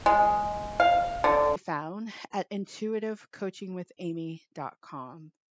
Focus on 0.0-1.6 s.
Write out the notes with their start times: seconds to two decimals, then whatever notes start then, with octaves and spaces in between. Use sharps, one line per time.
0.06 G#3
0.80 F5
1.24 D3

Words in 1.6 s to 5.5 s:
found at intuitivecoachingwithamy.com.